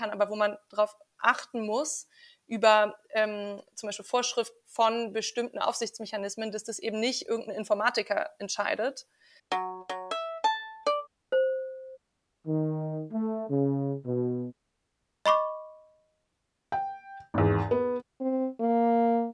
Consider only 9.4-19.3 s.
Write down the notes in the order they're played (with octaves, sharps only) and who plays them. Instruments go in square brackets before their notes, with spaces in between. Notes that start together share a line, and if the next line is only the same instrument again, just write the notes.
[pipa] F#3
F#3
E5
A5
D5
[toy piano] C5
[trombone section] D#3
A3
C#3
B2
[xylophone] D#5 B5 C#6 D6
[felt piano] G5
G#1 E2
B3
[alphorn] C4
A#3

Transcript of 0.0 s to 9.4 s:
kann, aber wo man darauf achten muss, über ähm, zum Beispiel Vorschrift von bestimmten Aufsichtsmechanismen, dass das eben nicht irgendein Informatiker entscheidet,